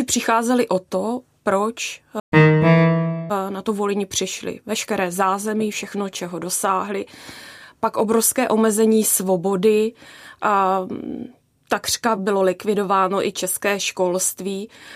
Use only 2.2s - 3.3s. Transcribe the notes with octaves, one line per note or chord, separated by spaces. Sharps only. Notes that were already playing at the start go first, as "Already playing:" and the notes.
D#3
E3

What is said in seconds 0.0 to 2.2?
přicházeli o to, proč